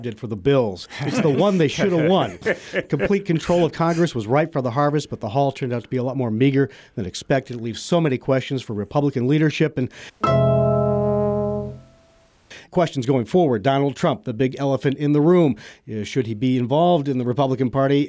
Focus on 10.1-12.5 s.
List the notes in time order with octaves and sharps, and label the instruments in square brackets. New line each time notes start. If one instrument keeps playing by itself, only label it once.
[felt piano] F1 E6 [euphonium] G#3 [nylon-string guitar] F4 E5